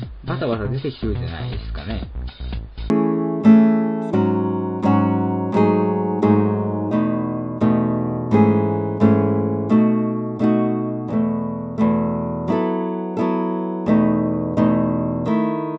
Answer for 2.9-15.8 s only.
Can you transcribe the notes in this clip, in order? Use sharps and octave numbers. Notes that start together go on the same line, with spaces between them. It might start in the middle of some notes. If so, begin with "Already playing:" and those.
Already playing: E3 A3 C#4 E4 G#4
E3 A3 C#4 E4 G#4
G#2 F#3 C#4 F#4
G#2 F#3 C#4 F#4
G#2 F#3 A3 D#4 G#4
G#2 F#3 A3 D#4 G#4
E2 B2 A3 D#4
E2 B2 A3 D#4
G#2 E3 A3 C#4 G#4
G#2 E3 A3 C#4 G#4
B2 A3 D#4 F#4
B2 A3 D#4 F#4
E2 B2 A3
E2 B2 A3
F#3 B3 E4 A4
F#3 B3 E4 A4
E2 B2 A3 D#4
E2 B2 A3 D#4
D#3 A3 E4